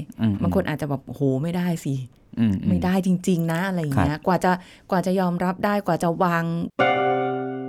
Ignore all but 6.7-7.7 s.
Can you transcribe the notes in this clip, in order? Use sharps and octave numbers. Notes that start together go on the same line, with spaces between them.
C3 D5 F5 F#5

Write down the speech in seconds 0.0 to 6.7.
อืมบางคนอาจจะแบบโหไม่ได้สิอืมอืมไม่ได้จริง ๆ นะอะไรอย่างเงี้ยกว่าจะกว่าจะยอมรับได้กว่าจะวาง